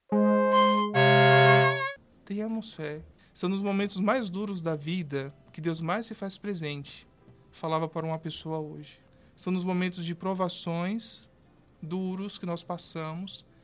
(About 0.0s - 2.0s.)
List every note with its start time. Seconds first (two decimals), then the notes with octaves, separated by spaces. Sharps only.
0.12 G#3 C5
0.53 C6
0.96 C3 C#5 F5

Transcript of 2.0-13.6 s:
Tenhamos fé. São nos momentos mais duros da vida que Deus mais se faz presente. Falava para uma pessoa hoje. São nos momentos de provações duros que nós passamos